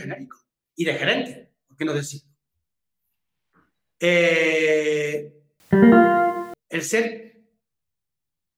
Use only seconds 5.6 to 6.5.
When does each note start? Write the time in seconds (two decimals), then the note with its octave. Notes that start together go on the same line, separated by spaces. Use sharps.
5.73 G3
5.82 A#3
5.92 F4